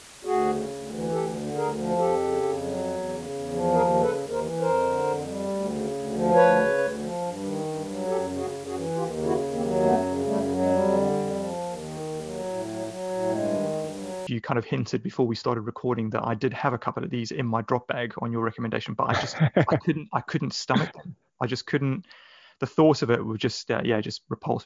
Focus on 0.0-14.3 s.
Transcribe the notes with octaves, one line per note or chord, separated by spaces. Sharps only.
D2 F#4 G#4
C#3
D2
E3
D2 G4 A4
D3
D2 G#4 A#4
F3
F2 G4 A4
C#3
F2
F#3
E2
C#3
E2
F3
D#2 G#4 A#4
C#3
A4 B4
D#2
A#4 C5
E3
F2 A#4 C5
D3
F2
G3
D2
C#3
D2
F3
D2 B4 C#5
C#3
D2
F3
G2
D#3
G2
F#3
F#2 G4 A4
C#3
F#4 G#4
F#2
F#4 G#4
E3
D#2 F4 G4
C#3
E4 F#4
D#2
A#3 C4
F#3
F#2 A3 B3
C#3
F#2 G3 A3
F#3
G#3
F2 G3
D3
F2
F3
D#2
D#3
D#2
F#3
A2
F#3
F#3
A2
G2 G#3
D#3
G2
F#3